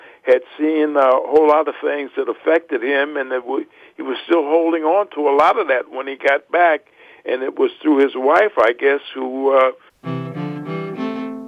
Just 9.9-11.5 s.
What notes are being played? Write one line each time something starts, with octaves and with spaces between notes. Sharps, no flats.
C3 E3
D3 F3
E3 G3
A3 C4